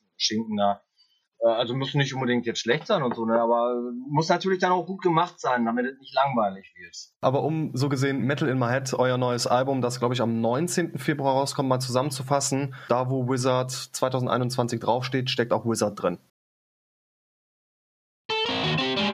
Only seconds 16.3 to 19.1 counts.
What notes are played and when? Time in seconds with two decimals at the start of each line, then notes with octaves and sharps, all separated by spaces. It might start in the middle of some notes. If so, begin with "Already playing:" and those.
18.30 A4
18.46 C4 A#4
18.63 D#2 F#4
18.78 C4 G4
18.97 G3 G#3